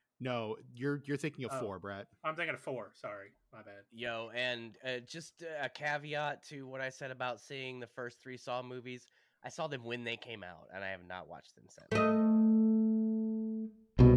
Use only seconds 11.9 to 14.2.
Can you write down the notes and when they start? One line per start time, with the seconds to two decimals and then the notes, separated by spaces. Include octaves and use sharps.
11.91 A3 D#5
13.99 C2 B2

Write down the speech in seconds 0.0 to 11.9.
No, you're you're thinking of oh, four, Brett. I'm thinking of four. Sorry, my bad. Yo, and uh, just a caveat to what I said about seeing the first three Saw movies. I saw them when they came out, and I have not watched them since.